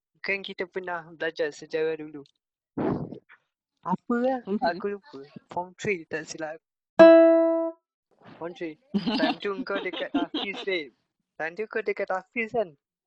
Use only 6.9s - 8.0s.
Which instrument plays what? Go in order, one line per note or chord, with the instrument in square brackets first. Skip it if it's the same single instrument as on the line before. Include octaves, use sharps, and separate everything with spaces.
[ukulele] E4